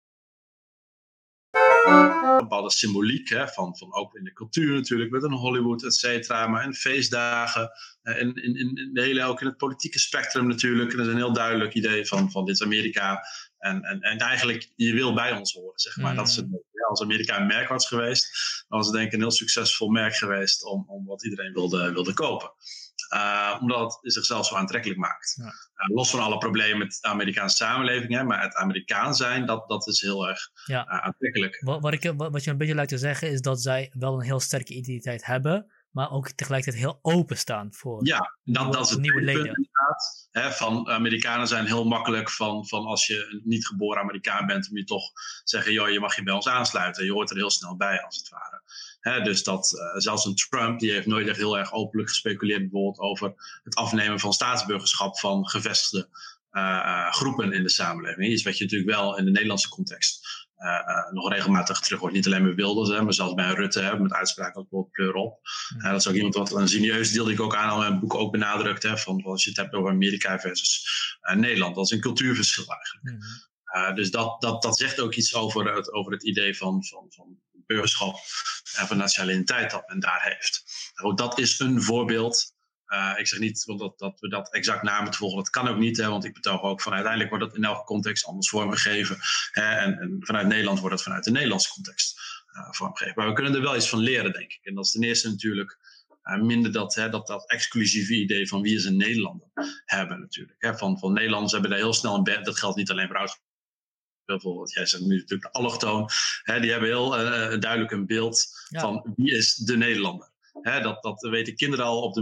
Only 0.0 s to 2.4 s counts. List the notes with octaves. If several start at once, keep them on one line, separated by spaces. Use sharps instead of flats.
A4 C5 F#5
A#4 E5
F#3 D4 F#5 E6
E4
C4